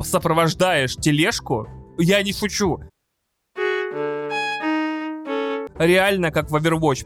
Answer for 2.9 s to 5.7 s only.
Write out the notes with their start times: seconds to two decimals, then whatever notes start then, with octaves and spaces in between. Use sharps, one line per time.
3.57 F#4 G#4
3.92 D3
4.31 G#5
4.60 D#4
5.26 C#4 A4